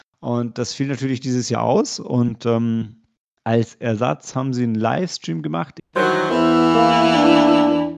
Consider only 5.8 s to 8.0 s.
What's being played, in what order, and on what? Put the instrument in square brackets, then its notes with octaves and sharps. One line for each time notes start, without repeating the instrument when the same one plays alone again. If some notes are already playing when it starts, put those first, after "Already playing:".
[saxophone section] G2 E3 F#3 [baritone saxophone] D#3 [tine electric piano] C5
[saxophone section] E2 E5 [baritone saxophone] E3 [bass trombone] B3
[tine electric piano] A#3 [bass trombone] E4
[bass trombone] D4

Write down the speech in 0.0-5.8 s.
Und das fiel natürlich dieses Jahr aus. Und ähm, als Ersatz haben sie einen Livestream gemacht.